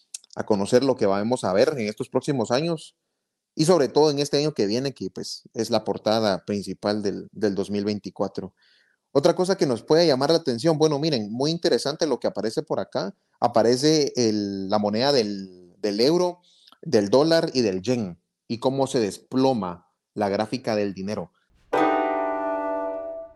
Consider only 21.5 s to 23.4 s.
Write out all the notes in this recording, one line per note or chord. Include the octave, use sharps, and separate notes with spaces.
D4 D#4 F#4 G4 A4 B4 E5 A#5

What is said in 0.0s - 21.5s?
conocer lo que vamos a ver en estos próximos años y sobre todo en este año que viene, que pues es la portada principal del, del 2024. Otra cosa que nos puede llamar la atención, bueno, miren, muy interesante lo que aparece por acá. Aparece la moneda del del euro, del dólar y del yen y cómo se desploma la gráfica del dinero.